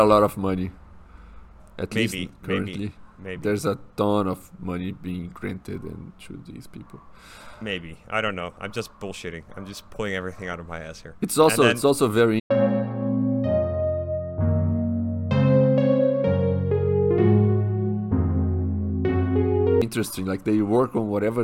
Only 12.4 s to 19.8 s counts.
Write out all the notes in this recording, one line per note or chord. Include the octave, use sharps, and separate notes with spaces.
A#2 G#3 C4 C#5
F2 C3 F3 D#5
F#2 D#3 F#3 A#3
C#3 G#3 C4 C5
C#5
F#2 C#3 F#3 A#4
G#4
F4
G#2 F3 G#3 F#4
F2 D#3 G#3 C4
F#2 F3 C4 F#4
G#4
A#4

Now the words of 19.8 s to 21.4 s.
interesting. Like they work on whatever